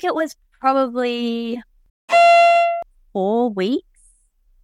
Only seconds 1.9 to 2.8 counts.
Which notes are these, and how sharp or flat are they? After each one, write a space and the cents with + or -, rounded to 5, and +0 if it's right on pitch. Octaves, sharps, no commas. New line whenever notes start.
F5 -35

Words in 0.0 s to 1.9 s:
it was probably